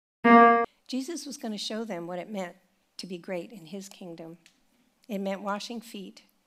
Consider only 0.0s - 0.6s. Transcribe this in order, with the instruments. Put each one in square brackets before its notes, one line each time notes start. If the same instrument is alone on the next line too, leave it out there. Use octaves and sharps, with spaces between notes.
[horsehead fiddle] A#3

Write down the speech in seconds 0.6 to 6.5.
Jesus was going to show them what it meant to be great in his kingdom. It meant washing feet